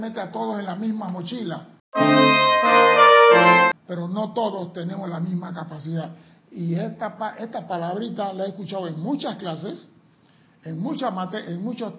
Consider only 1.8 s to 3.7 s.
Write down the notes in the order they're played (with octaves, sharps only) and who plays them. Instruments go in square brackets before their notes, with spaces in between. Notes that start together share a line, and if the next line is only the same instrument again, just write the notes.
[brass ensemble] D3 A3 C4 D#4 C5 D#5
D#3 A#3 D4 C5 D#5
A#4 D5
A2 F3 C4 A4 C5